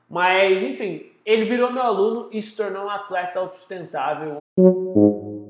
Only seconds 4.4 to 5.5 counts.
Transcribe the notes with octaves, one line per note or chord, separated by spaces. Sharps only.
F#3
G#2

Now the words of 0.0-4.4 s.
Mas, enfim, ele virou meu aluno e se tornou um atleta autossustentável.